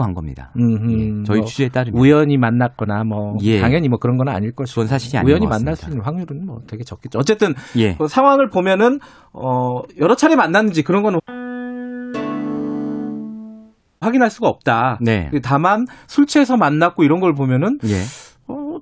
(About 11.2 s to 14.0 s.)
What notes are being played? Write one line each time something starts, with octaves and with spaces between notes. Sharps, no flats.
B3
D3 A3 D4 E4